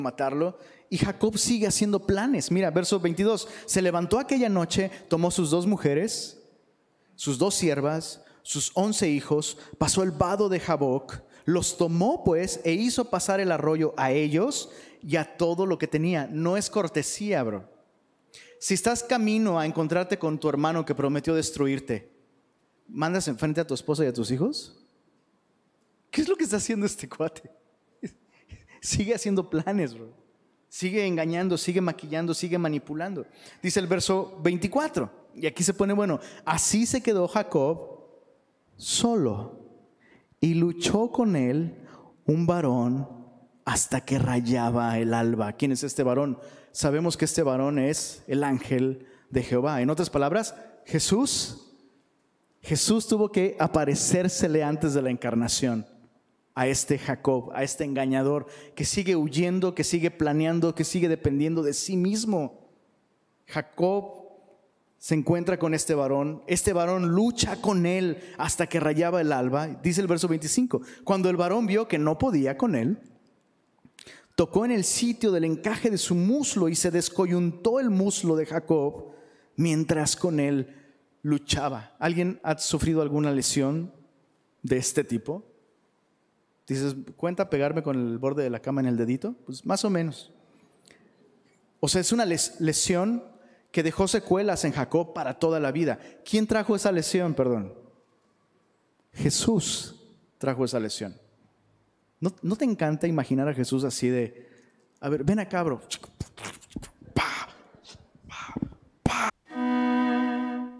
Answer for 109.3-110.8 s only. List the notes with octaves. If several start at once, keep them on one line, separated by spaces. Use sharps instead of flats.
B3 D#4